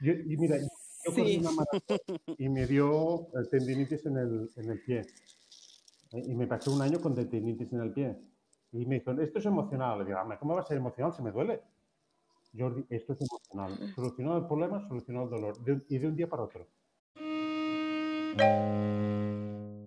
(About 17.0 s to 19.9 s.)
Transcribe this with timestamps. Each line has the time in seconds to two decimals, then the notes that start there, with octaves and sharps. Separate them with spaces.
17.21 D#4
18.39 G#2 C#5 D#5 G5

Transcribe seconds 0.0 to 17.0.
y mira, yo corrí una maratón y me dio tendinitis en el, en el pie. Y me pasé un año con tendinitis en el pie. Y me dijo, esto es emocional. Le digo, ¿cómo va a ser emocional? Se me duele. Jordi, esto es emocional. Solucionó el problema, solucionó el dolor. y de un día para otro.